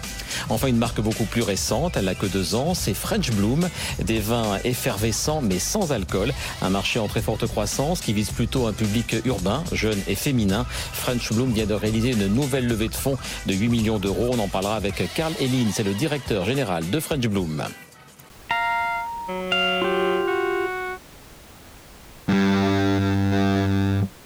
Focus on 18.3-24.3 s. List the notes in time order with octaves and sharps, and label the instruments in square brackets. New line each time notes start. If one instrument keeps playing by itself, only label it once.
[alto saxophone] F5 [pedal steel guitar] A#5
[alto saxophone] F#3
[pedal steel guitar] F5
F4 G4
[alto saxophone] F#4
[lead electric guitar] G2 G3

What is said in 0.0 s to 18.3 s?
Enfin, une marque beaucoup plus récente, elle n'a que deux ans, c'est French Bloom, des vins effervescents mais sans alcool. Un marché en très forte croissance qui vise plutôt un public urbain, jeune et féminin. French Bloom vient de réaliser une nouvelle levée de fonds de 8 millions d'euros. On en parlera avec Carl Elin, c'est le directeur général de French Bloom.